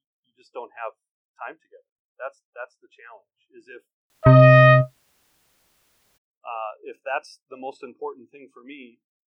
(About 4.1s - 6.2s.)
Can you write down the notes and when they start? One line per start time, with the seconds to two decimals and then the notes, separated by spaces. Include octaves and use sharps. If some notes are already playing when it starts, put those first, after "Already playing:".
4.25 C3 D#5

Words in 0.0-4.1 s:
you just don't have time together. That's that's the challenge. Is if